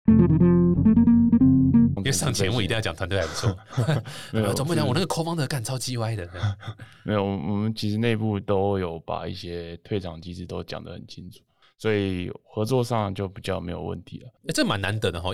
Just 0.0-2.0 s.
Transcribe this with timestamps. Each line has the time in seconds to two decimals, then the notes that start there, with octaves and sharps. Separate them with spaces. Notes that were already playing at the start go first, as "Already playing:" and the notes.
0.08 F1 F2 C3 A3
0.19 F3
0.29 D#3
0.40 F3
0.74 F#1 F2 C#3
0.85 A3
0.96 A#3
1.07 A#3
1.32 A#3
1.40 F#1 F2 C#3 C4
1.74 A#3